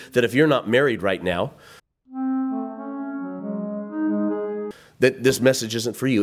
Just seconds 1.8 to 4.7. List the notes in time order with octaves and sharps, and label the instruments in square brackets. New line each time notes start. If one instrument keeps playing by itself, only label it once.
[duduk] C4
A3
C#4
F#3
G#3
D#4
G#3
G#4